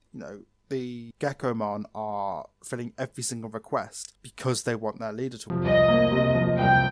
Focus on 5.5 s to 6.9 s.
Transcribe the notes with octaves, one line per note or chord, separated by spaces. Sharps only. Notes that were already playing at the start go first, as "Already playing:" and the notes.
Already playing: C3 F3
C2 D#5
A#3
C3
F3
C2 G5